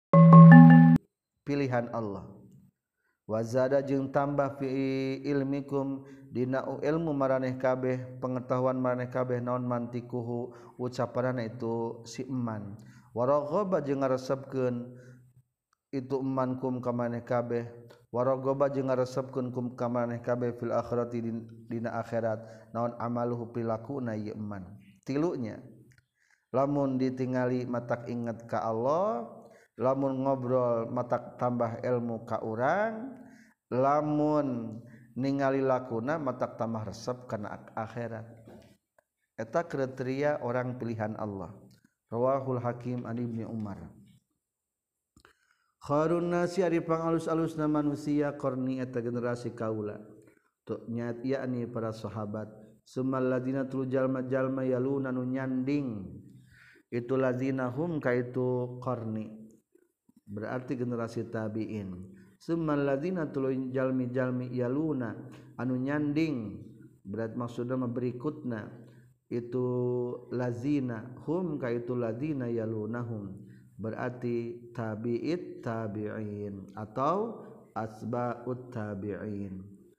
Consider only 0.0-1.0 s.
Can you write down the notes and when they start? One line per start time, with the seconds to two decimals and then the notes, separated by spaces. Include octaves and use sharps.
0.13 E3
0.33 E3
0.52 B3
0.70 B3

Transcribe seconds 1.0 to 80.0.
pilihan Allah. Wazada jeung tambah fi ilmikum dina ilmu maraneh kabeh pengetahuan maraneh kabeh naon mantikuhu ucapanana itu si eman. Waraghaba jeung ngaresepkeun itu eman kum ka maneh kabeh. Warogoba jeung ngaresepkeun kum ka maneh kabeh fil akhirati dina akhirat. Naon amaluhu pilakuna ieu eman tilunya. Lamun ditingali matak inget ka Allah lamun ngobrol matak tambah ilmu ka urang lamun ningali lakuna matak tambah resep kana akhirat. Eta kriteria orang pilihan Allah. Rawahul hakim an ibni umar. Kharun nasi ari pangalus-alusna manusia korni eta generasi kaula. Tuk nyat yakni para sahabat. Sumal ladina tul jalma-jalma yaluna nu nyanding. Itu ladina hum kaitu korni. Berarti generasi tabi'in. Sumal ladina tul jalmi-jalmi yaluna anu nyanding. Berat maksudna berikutna itu lazina hum kaitu ladina yalunahum berarti tabi'it tabi'in atau asba'ut tabi'in.